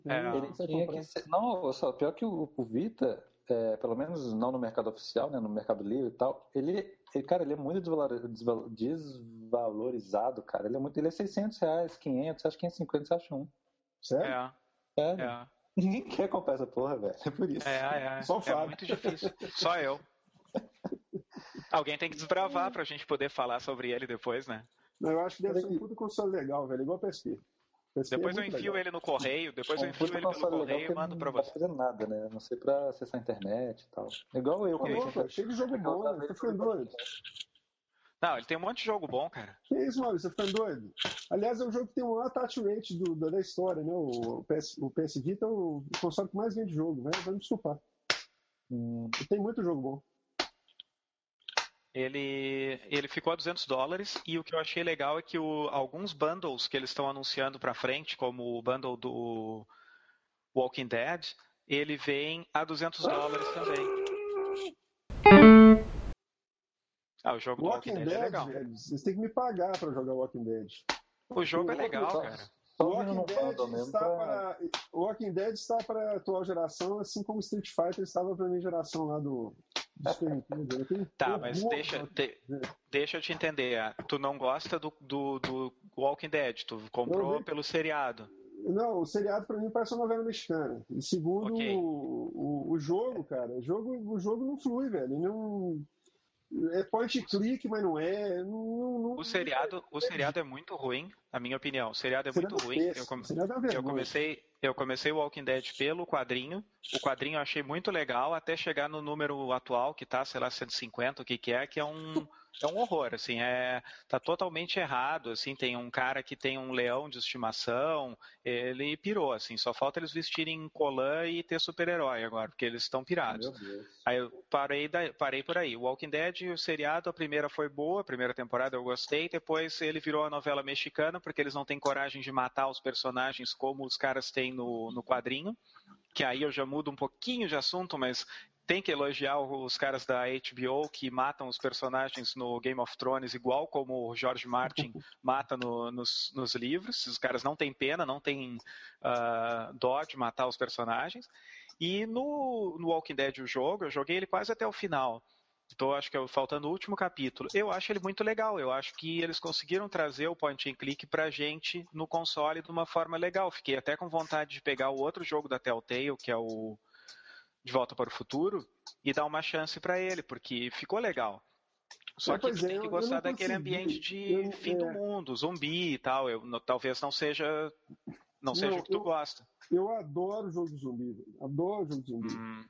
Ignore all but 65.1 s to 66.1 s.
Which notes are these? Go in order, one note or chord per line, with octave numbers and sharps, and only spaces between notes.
G#4
G3
D4
A3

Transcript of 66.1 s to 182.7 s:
Ah, o jogo Walking do Walking Dead, Dead é legal. Velho, vocês têm que me pagar para jogar Walking Dead. O jogo é legal, cara. O Walking, Dead está para, Walking Dead está para a atual geração, assim como Street Fighter estava para a minha geração lá do, Tá, mas deixa, de, deixa eu te entender. Tu não gosta do, do, do Walking Dead, tu comprou pelo seriado. Não, o seriado para mim parece uma novela mexicana. E segundo okay. o, o, o, jogo, cara, o jogo, o jogo não flui, velho. Não, é point click, mas não é. Não, não, o seriado, o seriado é muito ruim, na minha opinião. O seriado é muito ruim. Eu, come... Eu, comecei, eu comecei o Walking Dead pelo quadrinho. O quadrinho eu achei muito legal até chegar no número atual, que tá, sei lá, 150, o que que é, que é um é um horror, assim, é tá totalmente errado, assim, tem um cara que tem um leão de estimação, ele pirou, assim, só falta eles vestirem colã e ter super-herói agora, porque eles estão pirados. Aí eu parei, da, parei por aí. O Walking Dead, o seriado, a primeira foi boa, a primeira temporada eu gostei, depois ele virou a novela mexicana, porque eles não têm coragem de matar os personagens como os caras têm no, no quadrinho que aí eu já mudo um pouquinho de assunto, mas tem que elogiar os caras da HBO que matam os personagens no Game of Thrones igual como o George Martin mata no, nos, nos, livros. Os caras não têm pena, não têm uh, dó de matar os personagens. E no, no Walking Dead, o jogo, eu joguei ele quase até o final. Estou, acho que é faltando o último capítulo. Eu acho ele muito legal. Eu acho que eles conseguiram trazer o point and click pra gente no console de uma forma legal. Fiquei até com vontade de pegar o outro jogo da Telltale, que é o de Volta para o Futuro e dar uma chance para ele, porque ficou legal. Só é, que tu é, tem que gostar daquele ambiente de eu, fim é... do mundo, zumbi e tal. Eu, no, talvez não seja não seja o que tu eu, gosta. Eu adoro jogo de zumbi, adoro jogo de zumbi, hum.